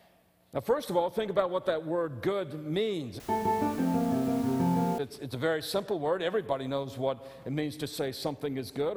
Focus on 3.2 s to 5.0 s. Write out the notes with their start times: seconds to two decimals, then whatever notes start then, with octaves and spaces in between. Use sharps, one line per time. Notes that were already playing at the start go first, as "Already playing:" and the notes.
3.28 A3 A4
3.45 A3 A4
3.61 A3 D4
3.77 F3 C4
3.94 A#3
4.11 C3
4.27 A#3
4.43 C3
4.59 F3
4.75 A#3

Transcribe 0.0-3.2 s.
Now, first of all, think about what that word good means.